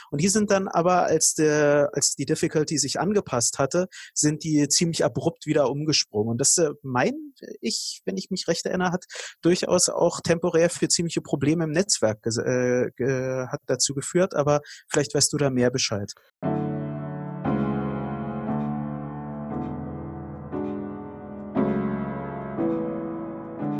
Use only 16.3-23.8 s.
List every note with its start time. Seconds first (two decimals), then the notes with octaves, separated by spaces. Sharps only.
16.43 F#2 D3 A3 E4
17.44 D2 C#3 E3 G#3
18.47 D2 D3 A3
19.50 E1 E2 D3
20.52 G#2 G#3 D4 F#4
21.55 C#2 C#3 F#3 A3
22.57 A1 A2 E3 B3
23.59 D3 G#3 D4